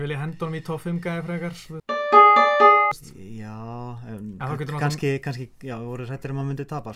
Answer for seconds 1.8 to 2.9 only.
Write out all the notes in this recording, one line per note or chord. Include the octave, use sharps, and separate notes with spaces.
D5
G#4
D5
G#4